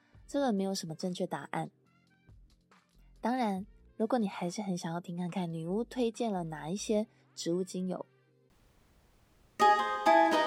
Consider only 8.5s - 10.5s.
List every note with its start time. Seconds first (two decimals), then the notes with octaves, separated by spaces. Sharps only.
9.60 G#4 D#5
9.79 C5
10.06 E4 G#5 A5 D#6
10.31 D#4 B4 D#5 A#5